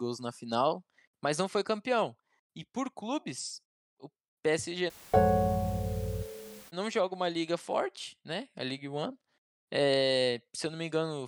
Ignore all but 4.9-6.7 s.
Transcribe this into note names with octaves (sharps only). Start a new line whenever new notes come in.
A1 F#2 F3 G#3 A4 C5 C#5 F#5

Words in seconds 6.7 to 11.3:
não joga uma liga forte, né? A Ligue 1. É, se eu não me engano,